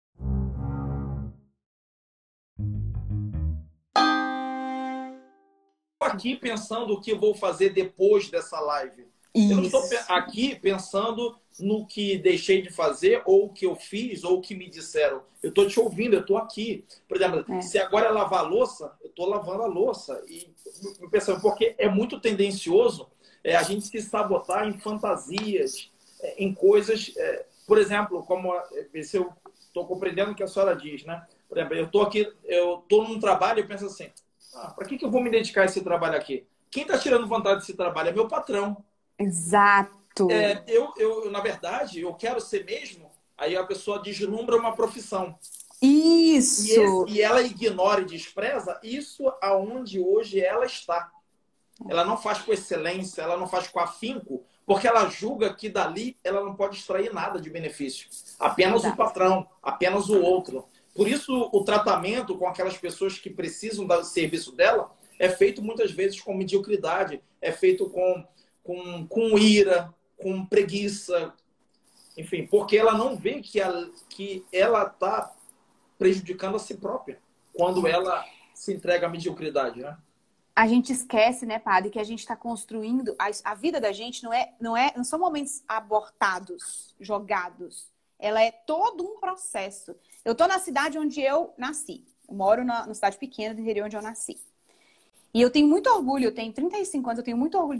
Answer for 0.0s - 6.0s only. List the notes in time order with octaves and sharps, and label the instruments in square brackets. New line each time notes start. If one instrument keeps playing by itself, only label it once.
[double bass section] C2 F2
C#2 A#2
[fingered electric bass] G#2
G#1
G1
G#2
D#2
[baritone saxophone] C4 [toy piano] D#4 A5 D#6 [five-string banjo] G4 G#5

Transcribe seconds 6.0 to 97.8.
aqui pensando o que eu vou fazer depois dessa live. Isso. Eu não estou aqui pensando no que deixei de fazer, ou o que eu fiz, ou o que me disseram. Eu estou te ouvindo, eu estou aqui. Por exemplo, é. se agora é lavar a louça, eu estou lavando a louça. E pensando, porque é muito tendencioso é, a gente se sabotar em fantasias, é, em coisas, é, por exemplo, como é, se eu estou compreendendo o que a senhora diz, né? Por exemplo, eu estou aqui, eu estou num trabalho e penso assim, ah, para que, que eu vou me dedicar a esse trabalho aqui? Quem está tirando vantagem desse trabalho é meu patrão. Exato. É, eu, eu, na verdade, eu quero ser mesmo. Aí a pessoa deslumbra uma profissão. Isso. E, esse, e ela ignora e despreza isso aonde hoje ela está. Ela não faz com excelência, ela não faz com afinco, porque ela julga que dali ela não pode extrair nada de benefício. Apenas o patrão, apenas o outro. Por isso, o tratamento com aquelas pessoas que precisam do serviço dela é feito muitas vezes com mediocridade, é feito com, com, com ira, com preguiça, enfim, porque ela não vê que ela que ela está prejudicando a si própria quando ela se entrega à mediocridade, né? A gente esquece, né, padre, que a gente está construindo a, a, vida da gente não é, não é, não são momentos abortados, jogados ela é todo um processo. Eu estou na cidade onde eu nasci. Eu moro na, na, cidade pequena do interior onde eu nasci. E eu tenho muito orgulho, eu tenho 35 anos, eu tenho muito orgulho